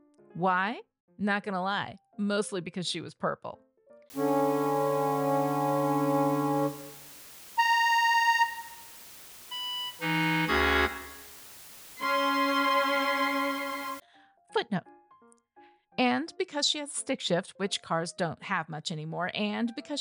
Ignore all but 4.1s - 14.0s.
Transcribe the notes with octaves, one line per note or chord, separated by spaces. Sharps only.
D3 C#4
A#5
B5
E3 D#4
D2 C#4 F#4 G#4 D#6 G#6
C#4 C6